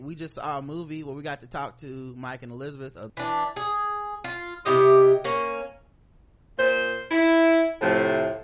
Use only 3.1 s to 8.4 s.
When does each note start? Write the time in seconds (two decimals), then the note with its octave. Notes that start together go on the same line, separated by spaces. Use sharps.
3.17 E3 D4
3.56 G#4
4.24 F4
4.65 C3 E4 G4 D#5
5.24 A#3 C#4
6.58 A#2 C5
7.11 E4
7.80 A2 C3 F3 A3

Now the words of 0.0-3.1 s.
We just saw a movie where we got to talk to Mike and Elizabeth of